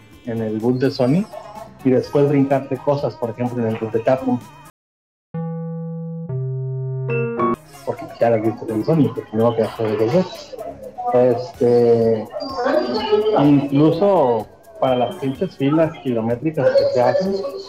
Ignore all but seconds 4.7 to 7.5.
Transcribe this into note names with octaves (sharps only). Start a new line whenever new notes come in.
E3
C3
A#3 E7
B1 A#2 C#6